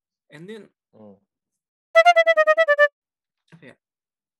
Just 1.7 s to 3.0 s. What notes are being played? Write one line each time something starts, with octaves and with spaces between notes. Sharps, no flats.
E5
F5
E5
E5
D#5
D#5
E5
D5
D5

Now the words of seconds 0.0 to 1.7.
and then hmm.